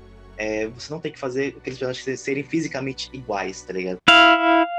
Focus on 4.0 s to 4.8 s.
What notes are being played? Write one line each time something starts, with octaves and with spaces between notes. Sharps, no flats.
E4 F5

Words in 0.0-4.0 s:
é, você não tem que fazer aqueles personagens serem fisicamente iguais, tá ligado?